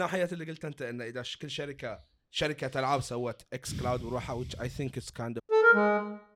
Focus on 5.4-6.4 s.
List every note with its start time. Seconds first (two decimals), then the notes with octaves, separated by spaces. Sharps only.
5.51 A4
5.63 A#4
5.74 G#3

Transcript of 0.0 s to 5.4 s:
ناحيه اللي قلت انت انه اذا ش- كل شركه شركه العاب سوت اكس كلاود بروحها which I think it's kind